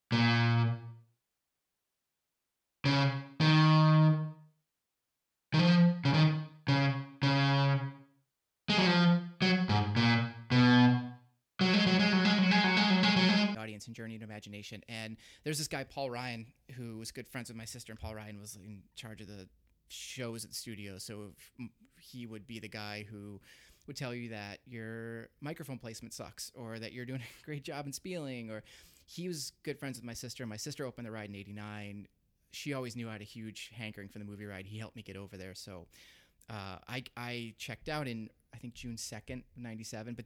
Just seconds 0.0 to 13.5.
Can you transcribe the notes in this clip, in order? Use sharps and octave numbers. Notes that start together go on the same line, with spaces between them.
A#2
C#3
D#3
D#3
F3
C#3
D#3
C#3
C#3
G#3
F#3
F3
F#3
G#2
A#2
B2
F#3
G#3
F#3
G#3
F#3
G#3
F#3
G#3
F#3
G#3
F#3
G#3
F#3
G#3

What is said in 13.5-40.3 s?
Audience and Journey to Imagination, and there's this guy Paul Ryan who was good friends with my sister, and Paul Ryan was in charge of the shows at the studio, so he would be the guy who would tell you that your microphone placement sucks or that you're doing a great job in spieling or he was good friends with my sister. My sister opened the ride in 89 she always knew i had a huge hankering for the movie ride. He helped me get over there. So uh, I, I checked out in i think june 2nd 97 but